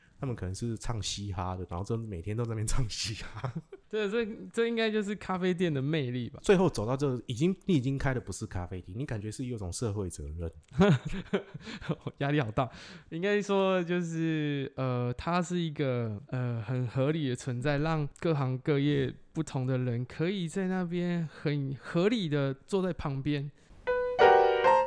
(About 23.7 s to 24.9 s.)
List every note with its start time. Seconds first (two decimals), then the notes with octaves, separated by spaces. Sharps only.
23.87 B4
24.19 F#4 G4 A#4 B4 D5 F#5
24.64 C5 A5 A#5